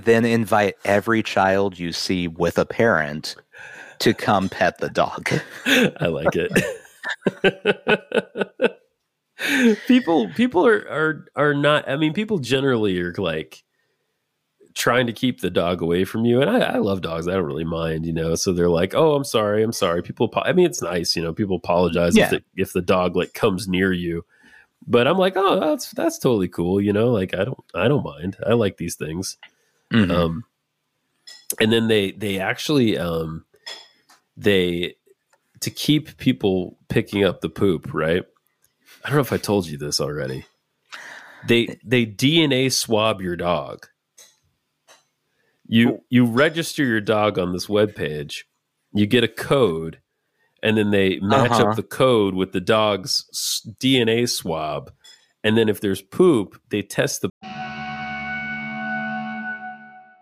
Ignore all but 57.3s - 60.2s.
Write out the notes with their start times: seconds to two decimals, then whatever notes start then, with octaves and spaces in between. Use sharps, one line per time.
57.43 A3 F#4 F#5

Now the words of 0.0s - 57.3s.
then invite every child you see with a parent to come pet the dog. I like it. People people are, are are not I mean people generally are like trying to keep the dog away from you. And I, I love dogs. I don't really mind you know? So they're like oh I'm sorry. I'm sorry. People I mean it's nice you know? People apologize if, the, if the dog like comes near you. But I'm like oh that's that's totally cool you know? Like I don't I don't mind. I like these things. Mhm. um, and then they they actually um, they to keep people picking up the poop right i don't know if i told you this already they they dna swab your dog you you register your dog on this web page you get a code and then they match Uh-huh. up the code with the dog's dna swab and then if there's poop they test the